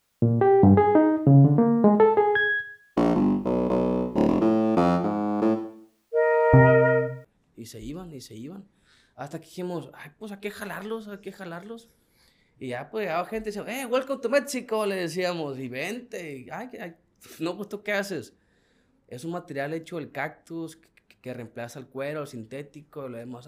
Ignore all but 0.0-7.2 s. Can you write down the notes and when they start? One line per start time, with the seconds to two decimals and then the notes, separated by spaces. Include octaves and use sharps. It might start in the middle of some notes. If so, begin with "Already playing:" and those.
0.22 A#2
0.41 G4
0.63 G2
0.77 G#4
0.95 D#4
1.27 C#3
1.45 D3
1.58 A#3
1.84 G#3
2.00 A4
2.17 G#4
2.35 G#6
2.97 A#1
3.15 G1
3.45 B1
3.70 B1
4.15 D1
4.28 F1
4.41 A2
4.77 F2
5.04 G#2
5.42 A2
6.14 A#4 D#5
6.53 C3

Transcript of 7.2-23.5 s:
y se iban, y se iban. Hasta que dijimos, ay, pues hay que jalarlos, hay que jalarlos. Y ya, pues, llegaba gente y decía, eh, welcome to Mexico, le decíamos, y vente. Y, ay, ay, no, pues, ¿tú qué haces? Es un material hecho del cactus que, que reemplaza el cuero, el sintético, lo demás.